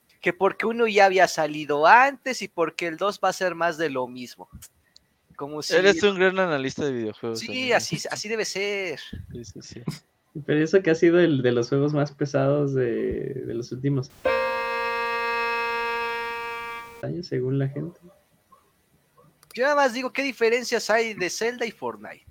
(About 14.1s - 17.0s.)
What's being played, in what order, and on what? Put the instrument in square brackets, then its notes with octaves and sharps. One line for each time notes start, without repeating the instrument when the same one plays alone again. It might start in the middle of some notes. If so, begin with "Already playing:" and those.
[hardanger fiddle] A#3 [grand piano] C5